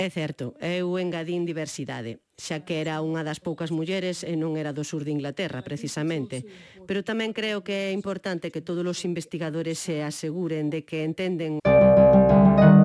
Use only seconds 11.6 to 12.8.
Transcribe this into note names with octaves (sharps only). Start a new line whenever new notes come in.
C2 D5
C2
C2
G3
D2
G3
D#3 D#5 F#5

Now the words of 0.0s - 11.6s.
É certo, eu engadín diversidade, xa que era unha das poucas mulleres e non era do sur de Inglaterra, precisamente. Pero tamén creo que é importante que todos os investigadores se aseguren de que entenden